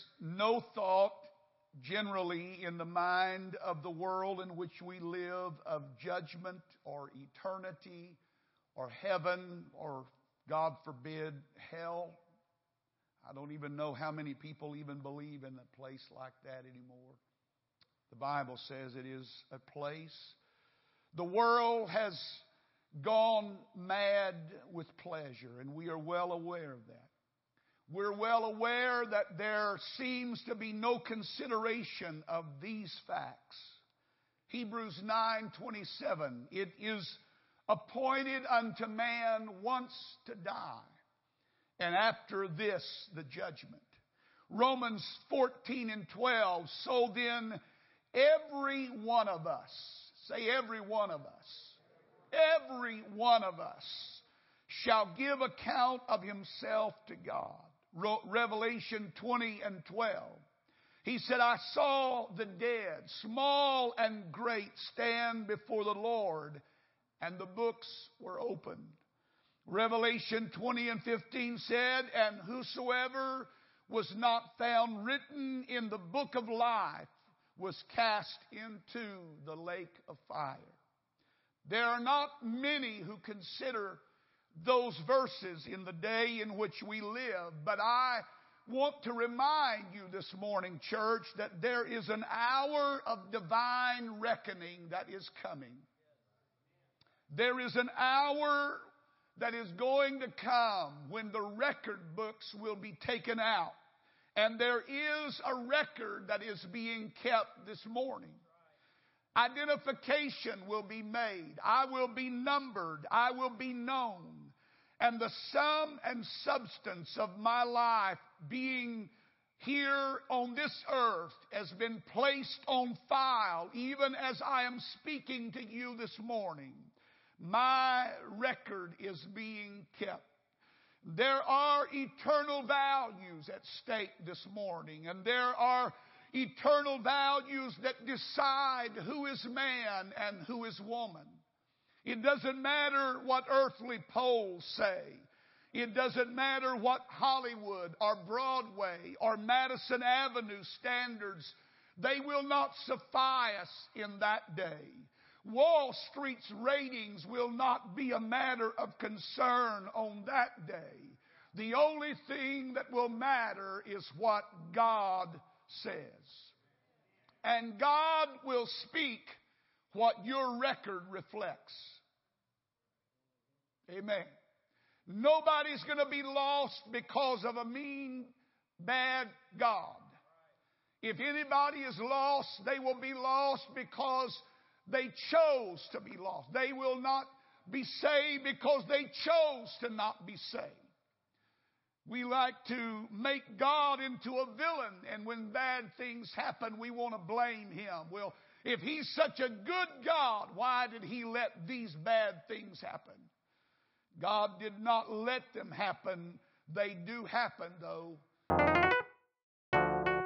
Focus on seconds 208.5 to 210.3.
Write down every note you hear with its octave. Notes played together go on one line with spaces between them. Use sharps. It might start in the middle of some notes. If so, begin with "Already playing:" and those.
Already playing: F2 D#3 G#3
D4
D#4
F4
F#4
B4
D2 D3 F3 F#4
F#4